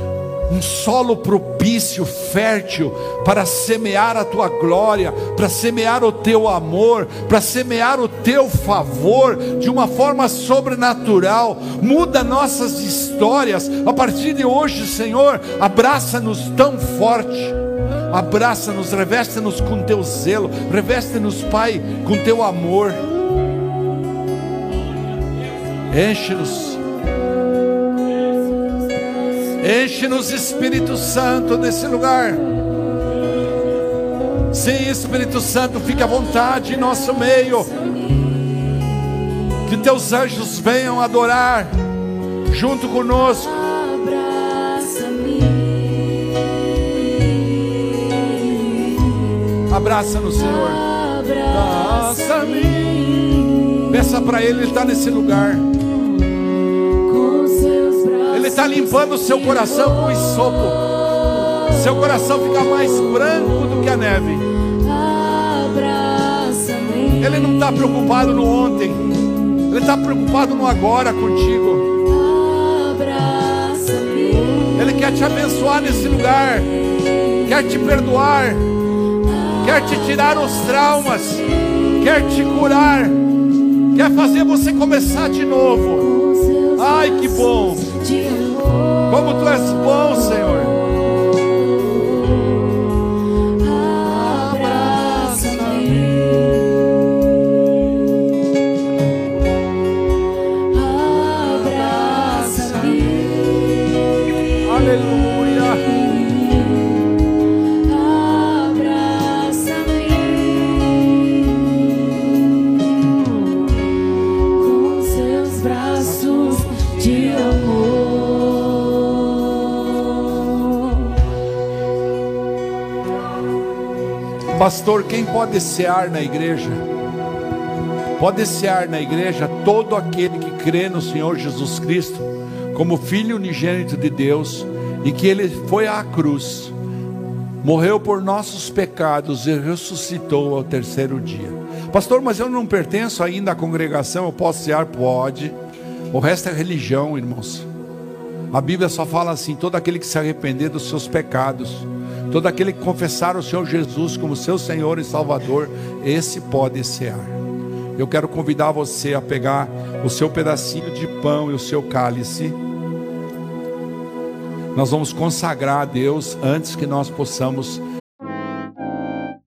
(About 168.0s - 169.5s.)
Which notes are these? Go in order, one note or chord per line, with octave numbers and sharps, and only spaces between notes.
G#2 E3 A3 C4
A1 C4 D4 D#4 F5 G5